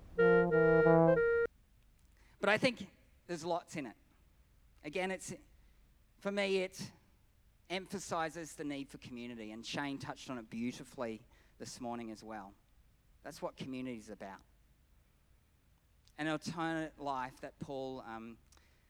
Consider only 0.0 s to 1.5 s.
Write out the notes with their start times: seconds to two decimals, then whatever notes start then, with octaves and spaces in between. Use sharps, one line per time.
0.18 F3 A#4
0.50 E3 A#4
0.84 E3
1.07 C5
1.16 A#4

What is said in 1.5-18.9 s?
But I think there's lots in it. Again, it's for me, it emphasizes the need for community, and Shane touched on it beautifully this morning as well. That's what community is about. An alternate life that Paul um,